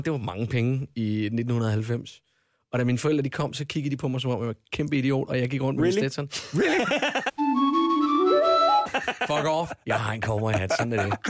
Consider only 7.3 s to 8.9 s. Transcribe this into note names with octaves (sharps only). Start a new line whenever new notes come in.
D4 A5
C#4
B3
C#4 C#6
E4 C#6
C#6
D4
E6
D6
F#4
E6
D5
E5 E6
E5
G#5